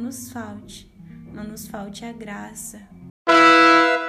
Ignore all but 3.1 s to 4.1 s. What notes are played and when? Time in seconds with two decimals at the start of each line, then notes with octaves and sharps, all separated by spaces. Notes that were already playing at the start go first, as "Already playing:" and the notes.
3.28 E4 B4 E5 F5